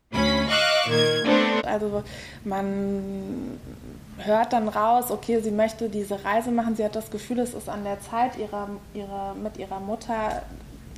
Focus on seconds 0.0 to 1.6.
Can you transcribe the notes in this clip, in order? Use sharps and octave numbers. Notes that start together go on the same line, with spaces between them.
D2 C#4 B5
D#5 F5 C#6 D6 E6 F#6
A#2 D#3 G#6
A3 B3 C4 D4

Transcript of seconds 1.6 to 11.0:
Also man hört dann raus, okay, sie möchte diese Reise machen. Sie hat das Gefühl, es ist an der Zeit, ihrer, ihrer, mit ihrer Mutter